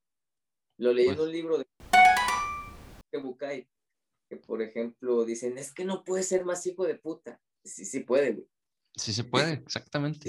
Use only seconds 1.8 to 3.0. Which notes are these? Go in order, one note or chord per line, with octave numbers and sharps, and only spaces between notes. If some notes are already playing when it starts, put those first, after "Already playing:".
F#5
G#5
B5
D6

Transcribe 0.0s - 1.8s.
Lo leí en pues un libro de